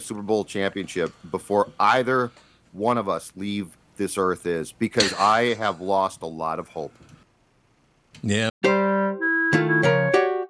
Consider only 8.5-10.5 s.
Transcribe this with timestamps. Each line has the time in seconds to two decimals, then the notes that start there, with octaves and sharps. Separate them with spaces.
8.64 G3 G4 C5
9.20 E4
9.53 D#3 A3 F4
9.66 E4
9.83 C#3 F3 A#4 C#5
10.14 F#4 G4 D5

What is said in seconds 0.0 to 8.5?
Super Bowl championship before either one of us leave this earth is? Because I have lost a lot of hope. yeah,